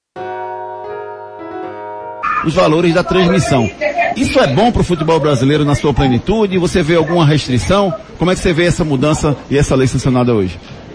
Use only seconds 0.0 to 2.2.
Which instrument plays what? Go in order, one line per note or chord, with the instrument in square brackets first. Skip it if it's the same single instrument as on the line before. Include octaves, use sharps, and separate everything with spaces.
[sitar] G#2 [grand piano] F#4
[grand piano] G#4
A#4
E4
F#4
[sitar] G#2 [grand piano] G#4
[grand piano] A#4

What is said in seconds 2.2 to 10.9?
os valores da transmissão. Isso é bom para o futebol brasileiro na sua plenitude? Você vê alguma restrição? Como é que você vê essa mudança e essa lei sancionada hoje?